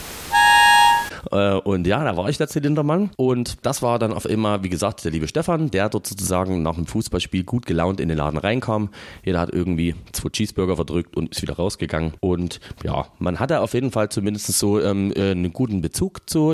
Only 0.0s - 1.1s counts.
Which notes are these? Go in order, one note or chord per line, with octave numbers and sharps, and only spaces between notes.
G#5 A#5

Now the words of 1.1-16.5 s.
Äh, und ja, da war ich der Zylindermann. Und das war dann auf einmal, wie gesagt, der liebe Stefan, der dort sozusagen nach dem Fußballspiel gut gelaunt in den Laden reinkam. Jeder hat irgendwie zwei Cheeseburger verdrückt und ist wieder rausgegangen. Und ja, man hatte auf jeden Fall zumindest so ähm, äh, einen guten Bezug zu